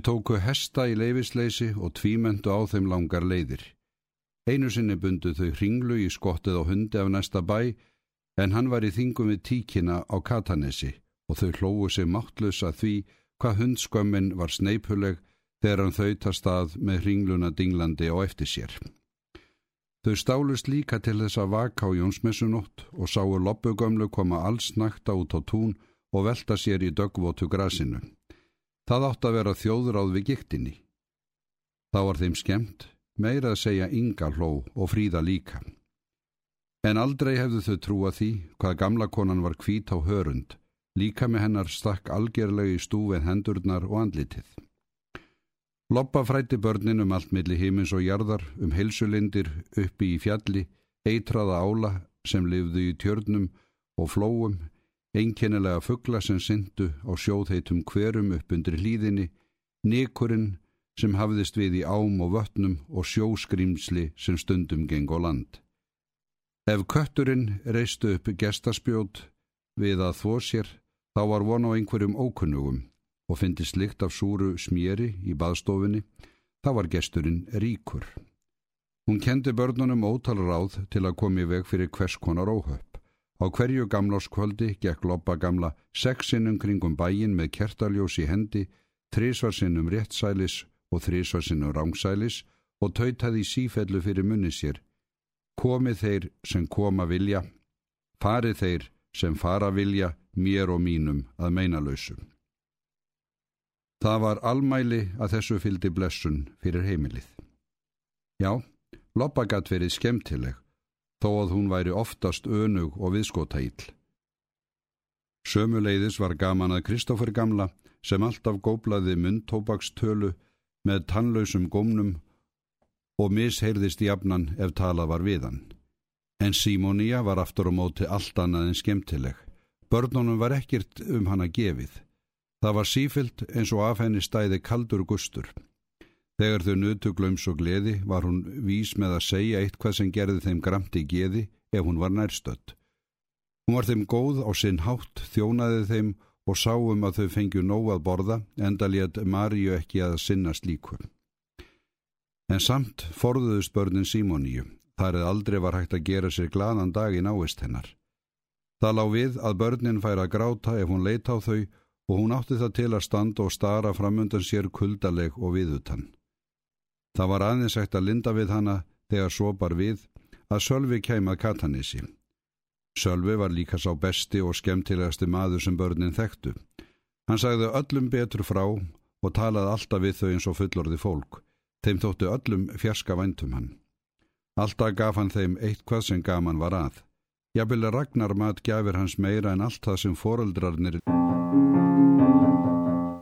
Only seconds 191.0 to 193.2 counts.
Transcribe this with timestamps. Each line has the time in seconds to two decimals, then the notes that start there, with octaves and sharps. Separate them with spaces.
191.07 F2
191.29 F2
191.52 C#3
191.74 F3
191.96 C#3
192.18 F2
192.42 F2
192.64 F2
192.86 F2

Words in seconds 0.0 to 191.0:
tóku hesta í leifisleysi og tvímendu á þeim langar leiðir. Einu sinni bundu þau hringlu í skottið á hundi af næsta bæ en hann var í þingum við tíkina á Katanesi og þau hlóðu sig máttlösa því hvað hundskömmin var sneipuleg þegar hann þauðtast að með hringluna dinglandi á eftir sér. Þau stálust líka til þess að vaka á Jónsmessunótt og sáu loppugömlu koma alls nakta út á tún og velta sér í dögvotu grasinu. Það átt að vera þjóðráð við giktinni. Þá var þeim skemmt, meira að segja ynga hló og fríða líka. En aldrei hefðu þau trúa því hvað gamla konan var kvít á hörund, líka með hennar stakk algjörlega í stúfið hendurnar og andlitið. Loppa frætti börnin um allt milli himins og jarðar, um heilsulindir uppi í fjalli, eitraða ála sem lifðu í tjörnum og flóum, einkennilega fuggla sem syndu á sjóðheitum hverum upp undir hlýðinni, nikurinn sem hafðist við í ám og vötnum og sjóskrýmsli sem stundum geng á land. Ef kötturinn reistu upp gestaspjót við að þvó sér, þá var von á einhverjum ókunnugum og fyndi slikt af súru smjeri í baðstofinni, þá var gesturinn ríkur. Hún kendi börnunum ótal ráð til að komi veg fyrir hvers konar óhöpp. Á hverju gamláskvöldi gekk loppa gamla sexinnum kringum bæin með kertaljós í hendi, þrísvarsinnum réttsælis og þrísvarsinnum rángsælis og tautaði sífellu fyrir munni sér. Komið þeir sem koma vilja, farið þeir sem fara vilja mér og mínum að meina lausum. Það var almæli að þessu fyldi blessun fyrir heimilið. Já, Loppa gatt verið skemmtileg, þó að hún væri oftast önug og viðskota íll. Sömuleiðis var gaman að Kristófur gamla sem alltaf góblaði myndtópakstölu með tannlausum gómnum og misheirðist jafnan ef talað var við hann. En Simónia var aftur á móti allt annað en skemmtileg. Börnunum var ekkert um hana gefið. Það var sífilt eins og af henni stæði kaldur gustur. Þegar þau nutu glöms og gleði var hún vís með að segja eitthvað sem gerði þeim gramti geði ef hún var nærstödd. Hún var þeim góð á sinn hátt, þjónaði þeim og sáum að þau fengju nóg að borða enda létt Maríu ekki að sinna slíku. En samt forðuðust börnin Simóníu. Þar eða aldrei var hægt að gera sér gladan dag í náist hennar. Það lág við að börnin færa að gráta ef hún leita á þau og hún átti það til að standa og stara framundan sér kuldaleg og viðutan. Það var aðeins hægt að linda við hana þegar svo bar við að Sölvi kæmað katanissi. Sölvi var líka sá besti og skemmtilegasti maður sem börnin þekktu. Hann sagði öllum betur frá og talaði alltaf við þau eins og fullorði fólk. Þeim þóttu öllum fjarska væntum hann. Alltaf gaf hann þeim eitthvað sem gaman var að. Jafnvel Ragnar mat gafir hans meira en allt það sem foreldrarnir